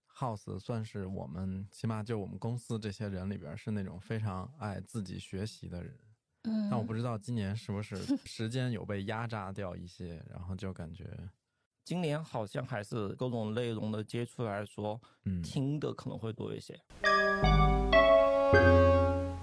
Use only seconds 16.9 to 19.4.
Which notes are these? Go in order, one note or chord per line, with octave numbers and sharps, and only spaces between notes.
G3 D#5 D6 G#6
G#1 F#5 D6
C#4 E5 C#6
F2 G#4 G6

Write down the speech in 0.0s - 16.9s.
House 算是我们起码就我们公司这些人里边是那种非常爱自己学习的人，嗯，但我不知道今年是不是时间有被压榨掉一些，然后就感觉今年好像还是各种内容的接触来说，嗯听的可能会多一些。